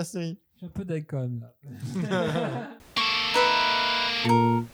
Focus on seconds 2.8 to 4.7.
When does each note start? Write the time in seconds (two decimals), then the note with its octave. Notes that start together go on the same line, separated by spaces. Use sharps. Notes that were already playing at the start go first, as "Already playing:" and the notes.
2.97 A#3 A4 C#6 D6
3.34 D#4 B4 E5
4.25 A#2 A4 A#4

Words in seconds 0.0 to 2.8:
la série. Suis un peu même là.